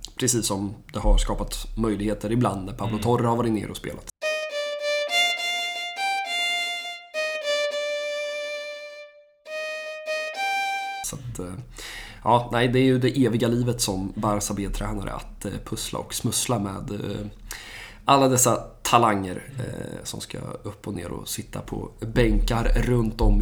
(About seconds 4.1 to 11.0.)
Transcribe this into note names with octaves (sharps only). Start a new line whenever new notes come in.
D#5
D5
D5
F5
F5
G5
F5
D#5
D5
D5
D#5
D#5
G5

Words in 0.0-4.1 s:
precis som det har skapat möjligheter ibland när Pablo Mm. Torre har varit nere och spelat.